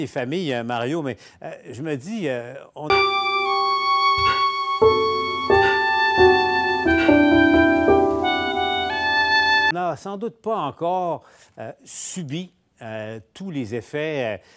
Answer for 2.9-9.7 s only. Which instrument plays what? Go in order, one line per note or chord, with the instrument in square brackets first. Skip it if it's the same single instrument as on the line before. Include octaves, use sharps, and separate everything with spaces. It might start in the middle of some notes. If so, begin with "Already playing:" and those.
Already playing: [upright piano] G4 [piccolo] D6
[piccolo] C#6
[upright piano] A4 [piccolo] C#6
[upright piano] G4 [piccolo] A5
[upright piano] F#4
[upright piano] E4 [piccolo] G5
[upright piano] D4
E4
E4
G4
[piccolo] F#5
F#5
A5